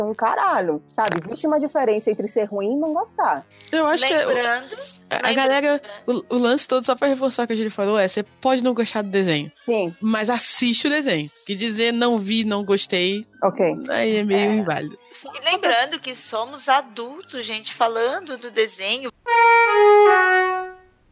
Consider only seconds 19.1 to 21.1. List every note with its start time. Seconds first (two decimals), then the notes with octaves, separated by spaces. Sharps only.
19.27 A#4
19.67 G#4
20.06 F#4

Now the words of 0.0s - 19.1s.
um caralho. Sabe? Existe uma diferença entre ser ruim e não gostar. Eu acho lembrando, que. A, a galera. O, o lance todo, só pra reforçar o que a gente falou, é: você pode não gostar do desenho. Sim. Mas assiste o desenho. Que dizer não vi, não gostei. Ok. Aí é meio é. inválido. E lembrando que somos adultos, gente, falando do desenho.